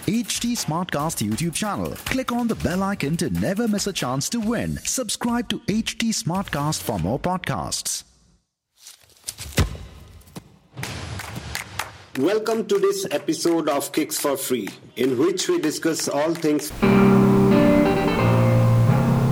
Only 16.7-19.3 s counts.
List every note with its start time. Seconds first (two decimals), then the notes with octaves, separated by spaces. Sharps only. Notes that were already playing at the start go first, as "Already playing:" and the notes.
16.82 C3 G3 A#3 G4
17.51 F2 E3 A#3 D4
17.85 G4
17.97 G4
18.08 A4
18.19 A#2 F3 A3 C5
18.87 C3 E3 A#3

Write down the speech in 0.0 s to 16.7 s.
HT Smartcast YouTube channel. Click on the bell icon to never miss a chance to win. Subscribe to HT Smartcast for more podcasts. Welcome to this episode of Kicks for Free, in which we discuss all things